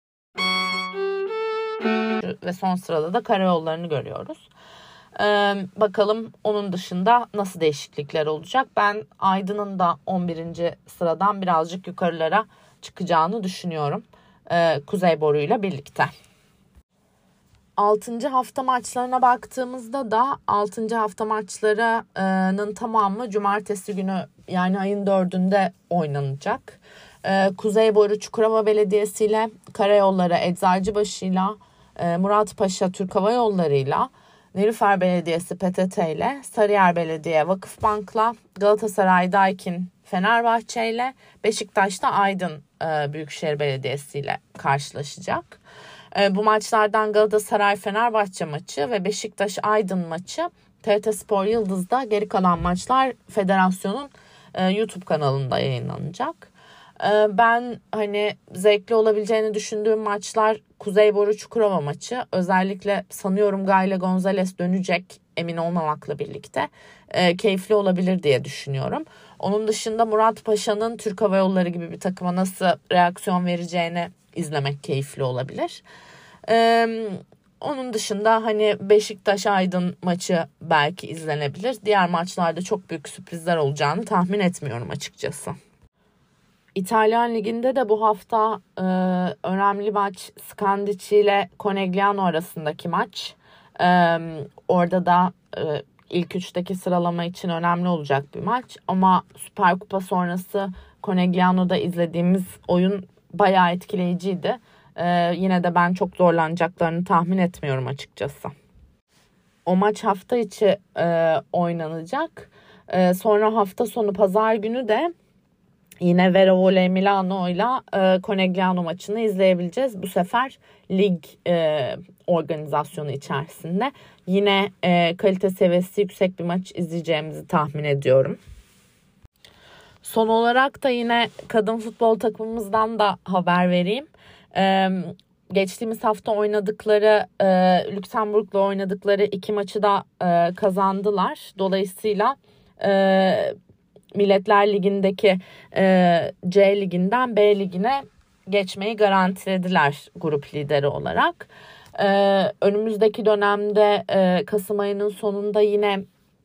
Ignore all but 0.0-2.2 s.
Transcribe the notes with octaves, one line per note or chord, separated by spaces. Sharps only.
F#3 C#6
G4
A4
A3 F#4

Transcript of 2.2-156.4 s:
ve son sırada da Karayolları'nı görüyoruz. Ee, bakalım onun dışında nasıl değişiklikler olacak. Ben Aydın'ın da 11. sıradan birazcık yukarılara çıkacağını düşünüyorum. Ee, Kuzey Boru ile birlikte. 6. hafta maçlarına baktığımızda da 6. hafta maçlarının tamamı cumartesi günü yani ayın 4'ünde oynanacak. Ee, Kuzey Boru Çukurova Belediyesi ile Karayolları Eczacıbaşı ile Murat Paşa Türk Hava Yolları ile Nilüfer Belediyesi PTT ile Sarıyer Belediye Vakıfbank'la Galatasaray Daikin Fenerbahçe ile Beşiktaş'ta Aydın e, Büyükşehir Belediyesi ile karşılaşacak. E, bu maçlardan Galatasaray Fenerbahçe maçı ve Beşiktaş Aydın maçı TRT Spor Yıldız'da geri kalan maçlar federasyonun e, YouTube kanalında yayınlanacak. E, ben hani zevkli olabileceğini düşündüğüm maçlar Kuzey Boru Çukurova maçı. Özellikle sanıyorum Gayle Gonzalez dönecek emin olmamakla birlikte e, keyifli olabilir diye düşünüyorum. Onun dışında Murat Paşa'nın Türk Hava Yolları gibi bir takıma nasıl reaksiyon vereceğini izlemek keyifli olabilir. Ee, onun dışında hani Beşiktaş Aydın maçı belki izlenebilir. Diğer maçlarda çok büyük sürprizler olacağını tahmin etmiyorum açıkçası. İtalyan Ligi'nde de bu hafta e, önemli maç Scandici ile Conegliano arasındaki maç. E, orada da e, ilk üçteki sıralama için önemli olacak bir maç. Ama Süper Kupa sonrası Conegliano'da izlediğimiz oyun bayağı etkileyiciydi. Ee, yine de ben çok zorlanacaklarını tahmin etmiyorum açıkçası. O maç hafta içi e, oynanacak. E, sonra hafta sonu pazar günü de yine Vera Voley Milano ile e, Conegliano maçını izleyebileceğiz. Bu sefer lig e, organizasyonu içerisinde yine e, kalite seviyesi yüksek bir maç izleyeceğimizi tahmin ediyorum. Son olarak da yine kadın futbol takımımızdan da haber vereyim. Ee, geçtiğimiz hafta oynadıkları e, Lüksemburg'la oynadıkları iki maçı da e, kazandılar. Dolayısıyla e, Milletler Ligi'ndeki e, C liginden B ligine geçmeyi garantilediler grup lideri olarak. E, önümüzdeki dönemde e, Kasım ayının sonunda yine